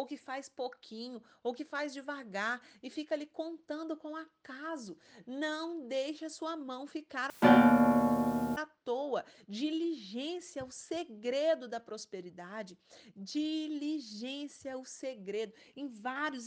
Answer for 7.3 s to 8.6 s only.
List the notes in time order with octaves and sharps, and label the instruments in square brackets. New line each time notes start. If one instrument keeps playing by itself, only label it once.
[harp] D#2 B2 D5 F#5 G5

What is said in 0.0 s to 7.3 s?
que faz pouquinho, ou que faz devagar e fica ali contando com acaso. Não deixe a sua mão ficar